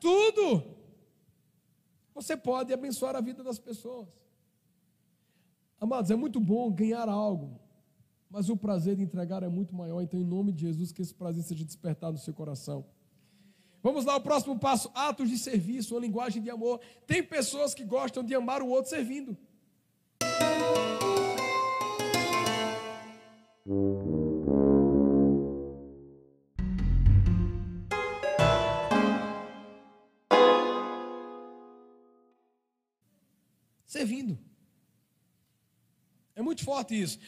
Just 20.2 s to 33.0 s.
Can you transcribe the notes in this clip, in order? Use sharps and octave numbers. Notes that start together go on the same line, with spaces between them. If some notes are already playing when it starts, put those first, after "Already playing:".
E5
D#4
B4
A3
G3
F#5
C5
G#4
G#4
F4
A3
A3
G2
D#2
C#2
C#2
F#3
F1
G2
F3
G#4 B4 C6
F#4 C#5 D5 G#5
C2 A#2 D#3 B4 E5 A5 C#6
G#3 A#3 C#4 C5 G5 D6
B3 F4 G#4 C5